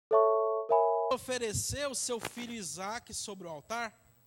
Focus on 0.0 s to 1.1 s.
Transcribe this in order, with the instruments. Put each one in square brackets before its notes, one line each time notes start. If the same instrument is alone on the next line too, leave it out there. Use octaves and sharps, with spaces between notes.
[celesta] A4 C#5 E5 A5 C#6
A#4 C#5 E5 G#5 B5